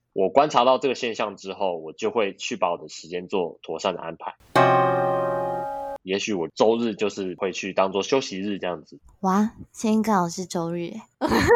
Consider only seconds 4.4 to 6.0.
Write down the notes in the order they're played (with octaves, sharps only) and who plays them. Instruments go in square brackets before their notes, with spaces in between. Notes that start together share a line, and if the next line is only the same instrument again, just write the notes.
[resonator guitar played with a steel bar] C3 F3 F#4 [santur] C#4 D#5 G5